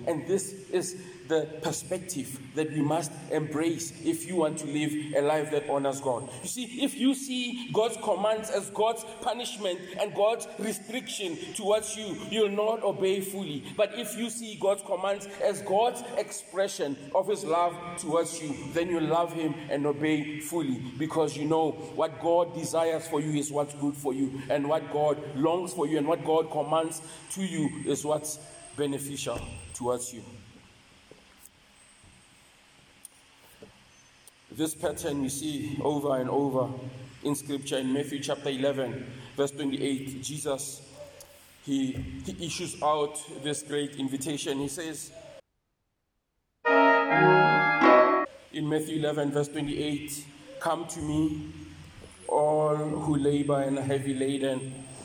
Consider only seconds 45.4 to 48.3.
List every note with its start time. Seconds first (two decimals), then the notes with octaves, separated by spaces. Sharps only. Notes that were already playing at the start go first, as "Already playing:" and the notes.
46.65 C#4 A#4 D#5 E5 G#5
47.11 D#3 F#3 F5 G#5
47.51 D4
47.81 E4 F#4 D#5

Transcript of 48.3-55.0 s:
in Matthew 11, verse 28, Come to me, all who labor and are heavy laden,